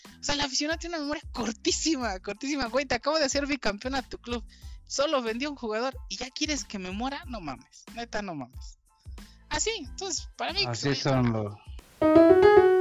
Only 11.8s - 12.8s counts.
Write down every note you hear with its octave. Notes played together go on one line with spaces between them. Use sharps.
D#4
E4
F#4
G#4
F#4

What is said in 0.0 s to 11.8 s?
O sea, la aficionado tiene una memoria cortísima, cortísima, güey. Te acabo de hacer bicampeón a tu club. Solo vendió un jugador y ya quieres que me muera. No mames, neta, no mames. Así, entonces, para mí. Así son los